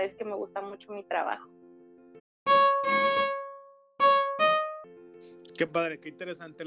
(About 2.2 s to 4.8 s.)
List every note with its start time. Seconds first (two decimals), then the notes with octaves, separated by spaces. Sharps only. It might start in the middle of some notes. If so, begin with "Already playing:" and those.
2.47 C#5
2.85 C#5
4.00 C#5
4.40 D#5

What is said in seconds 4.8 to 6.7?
Qué padre, qué interesante.